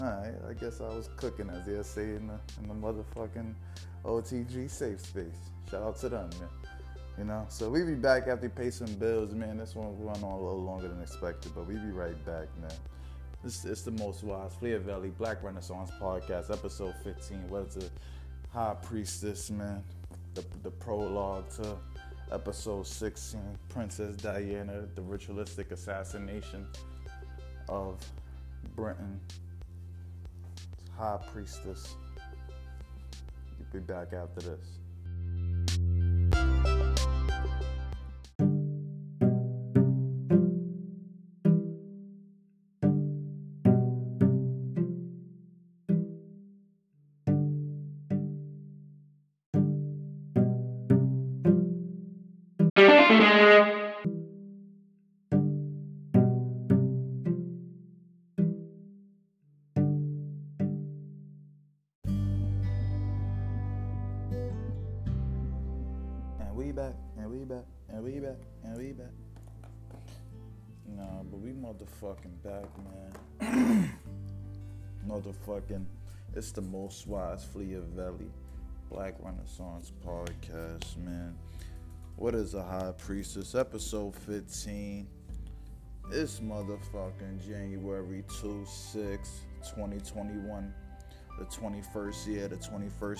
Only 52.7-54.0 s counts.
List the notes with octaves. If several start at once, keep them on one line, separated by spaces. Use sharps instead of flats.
G3
D4
F4
A3
G#3